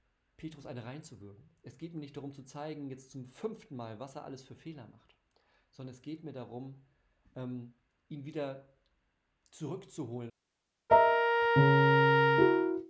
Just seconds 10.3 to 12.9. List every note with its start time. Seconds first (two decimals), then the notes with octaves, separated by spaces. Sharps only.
10.91 A#4 D#5 E5 A#5
11.56 C#3
12.38 E4 F#4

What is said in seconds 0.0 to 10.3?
Petrus eine reinzuwürgen. Es geht mir nicht darum zu zeigen, jetzt zum fünften Mal, was er alles für Fehler macht, sondern es geht mir darum, ähm, ihn wieder zurückzuholen